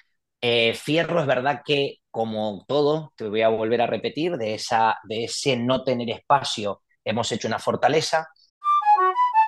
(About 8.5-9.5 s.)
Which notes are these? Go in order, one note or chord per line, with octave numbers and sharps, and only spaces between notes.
D6
G#5
F#4
B5
A5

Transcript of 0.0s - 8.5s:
Eh, Fierro es verdad que, como todo, te voy a volver a repetir, de, esa, de ese no tener espacio hemos hecho una fortaleza.